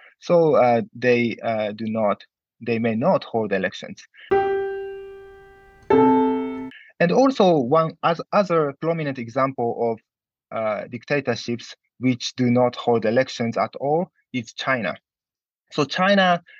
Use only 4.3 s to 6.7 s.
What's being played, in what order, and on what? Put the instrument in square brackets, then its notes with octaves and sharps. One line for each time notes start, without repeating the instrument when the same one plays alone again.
[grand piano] G4
C3 A4